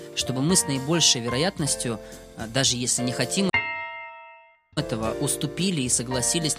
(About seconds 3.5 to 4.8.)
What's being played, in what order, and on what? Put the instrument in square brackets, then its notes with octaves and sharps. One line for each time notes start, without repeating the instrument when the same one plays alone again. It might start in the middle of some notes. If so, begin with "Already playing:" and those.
[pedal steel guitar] E5 A#5 [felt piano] C7